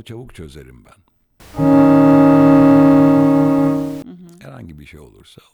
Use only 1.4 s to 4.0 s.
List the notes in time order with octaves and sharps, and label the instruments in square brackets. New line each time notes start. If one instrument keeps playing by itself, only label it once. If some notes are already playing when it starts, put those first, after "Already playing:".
[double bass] D#3 C#4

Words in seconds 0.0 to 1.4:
çabuk çözerim ben.